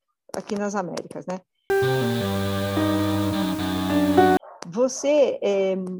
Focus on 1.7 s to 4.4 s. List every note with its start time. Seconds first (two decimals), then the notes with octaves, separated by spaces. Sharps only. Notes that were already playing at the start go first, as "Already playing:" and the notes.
Already playing: G4
1.82 C3
2.01 A#2
2.20 G2
2.77 D#4
3.33 G2
3.42 F#2
3.59 F#2
3.90 D4
4.17 F#4